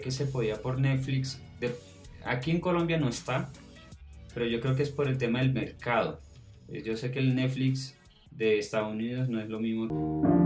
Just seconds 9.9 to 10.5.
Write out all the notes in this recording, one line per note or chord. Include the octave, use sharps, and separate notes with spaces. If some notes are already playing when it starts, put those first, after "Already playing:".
Already playing: D#2
D3 F3